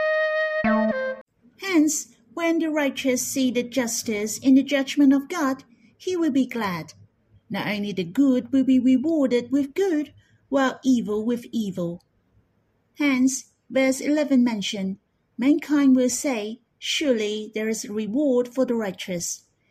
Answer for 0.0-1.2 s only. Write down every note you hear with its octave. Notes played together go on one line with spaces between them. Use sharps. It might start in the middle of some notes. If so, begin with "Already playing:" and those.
Already playing: D#5
A3 D#5 F5
D#5
C5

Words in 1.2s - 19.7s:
Hence, when the righteous see the justice in the judgment of God, he will be glad not only the good will be rewarded with good, while evil with evil. Hence, verse 11 mentioned, mankind will say, Surely there is a reward for the righteous.